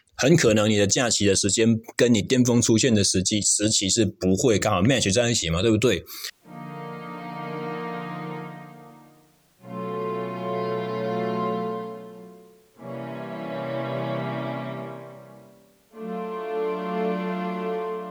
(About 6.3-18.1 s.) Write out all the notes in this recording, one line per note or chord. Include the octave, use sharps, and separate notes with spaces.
D3 F3 A#3 D#4
B2 F#3 A3 C#4 F4
C3 E3 G3 A#3 C#4
F#3 A3 D4 F4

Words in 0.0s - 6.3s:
很可能你的假期的时间跟你巅峰出现的时机时期是不会刚好 match 在一起嘛，对不对？